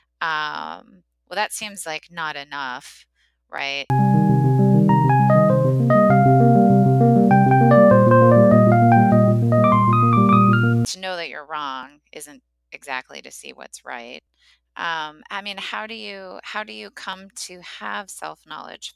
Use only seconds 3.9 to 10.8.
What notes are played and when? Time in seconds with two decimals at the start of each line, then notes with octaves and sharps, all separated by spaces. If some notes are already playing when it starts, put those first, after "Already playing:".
Already playing: C3 G#5
3.99 G3
4.14 D#3
4.29 C3
4.44 C3
4.59 G3
4.74 D#3
4.89 C3 A#5
5.04 C3
5.10 G#5
5.20 G3
5.30 D#5
5.35 D#3
5.50 C3 C5
5.65 C3
5.80 A#3
5.90 G3 D#5
6.10 C3 F5
6.25 C3
6.40 A#3
6.56 G3
6.70 C3
6.86 C3
7.01 A#3
7.16 G3
7.31 C3 G5
7.46 C3 G5
7.61 A#3
7.71 D5
7.76 G3
7.91 A#2 C5
8.07 A#2 C5
8.22 A#3
8.32 D5
8.37 G3
8.51 A#2 D#5
8.67 A#2
8.72 F5
8.82 A#3
8.92 G5
8.97 G3
9.12 A#2 D#5
9.27 A#2
9.42 A#3
9.52 D#5
9.58 G3
9.64 D6
9.72 A#2 C6
9.87 A#2
9.93 D#6
10.03 A#3
10.13 G3 D6
10.29 D6
10.33 A#2 D#6
10.48 A#2 F6
10.63 A#3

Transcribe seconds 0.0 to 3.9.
Um, well, that seems like not enough, right?